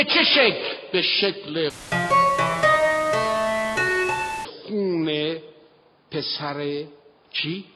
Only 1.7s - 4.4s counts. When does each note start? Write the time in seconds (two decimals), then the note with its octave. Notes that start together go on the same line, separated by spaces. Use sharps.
1.92 F3
2.10 C#5
2.39 E3
2.63 D#4
3.13 A3
3.77 F#4
4.09 A5